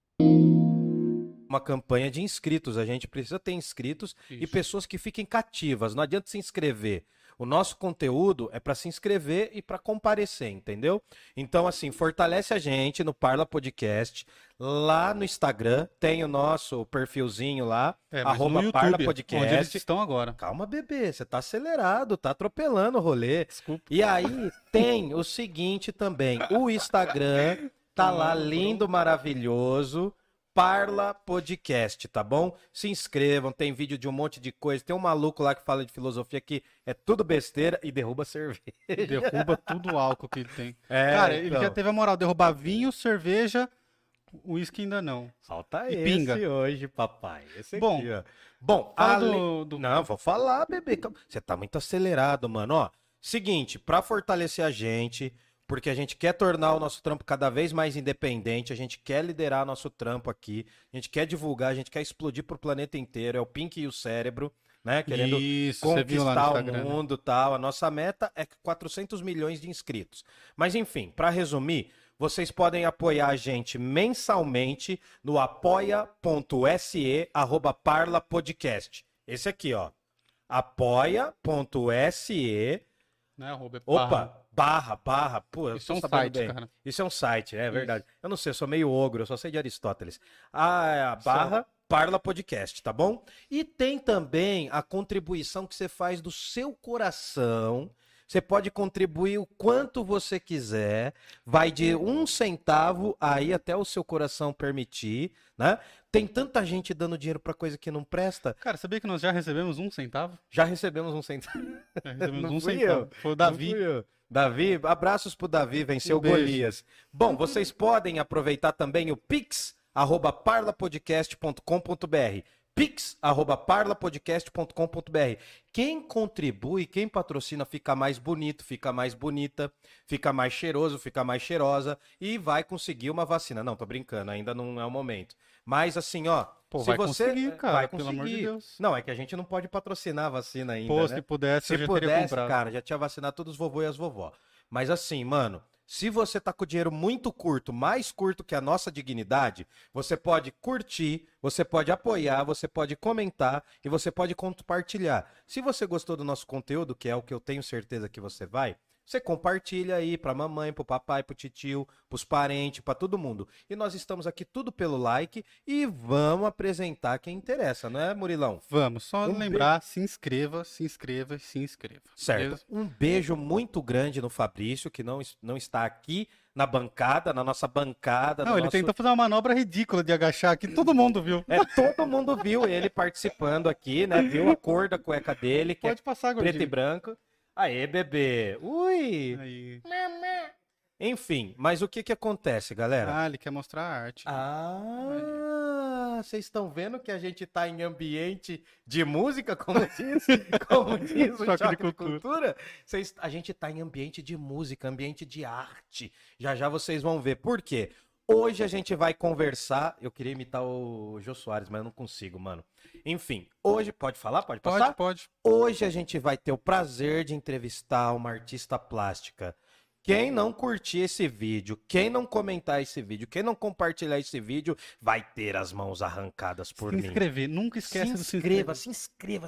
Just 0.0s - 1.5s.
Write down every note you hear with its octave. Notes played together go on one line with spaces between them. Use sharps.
E3 A#3 C4 D#4 F4